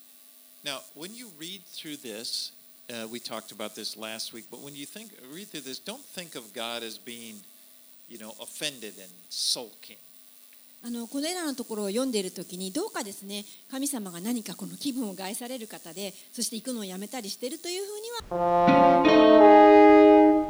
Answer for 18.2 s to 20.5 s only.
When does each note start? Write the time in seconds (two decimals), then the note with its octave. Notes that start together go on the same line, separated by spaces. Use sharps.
18.32 F3
18.69 C#4
19.05 A3 D#4 D#5
19.40 G#4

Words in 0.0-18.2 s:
Now, when you read through this, uh, we talked about this last week, but when you think read through this, don't think of God as being, you know, offended and sulking. あのこれらのところを読んでいるときにどうかですね神様が何かこの気分を害される方でそして行くのをやめたりしているというふ